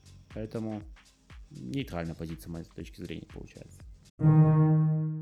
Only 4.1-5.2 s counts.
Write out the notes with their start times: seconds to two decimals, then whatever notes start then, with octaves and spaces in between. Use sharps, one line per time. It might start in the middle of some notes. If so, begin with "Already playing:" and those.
4.21 D#3